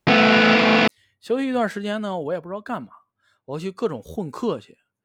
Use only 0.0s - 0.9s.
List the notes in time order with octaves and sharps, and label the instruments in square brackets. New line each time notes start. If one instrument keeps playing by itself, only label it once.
[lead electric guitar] A3 B3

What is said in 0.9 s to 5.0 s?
休息一段时间呢，我也不知道干嘛，我去各种混课去，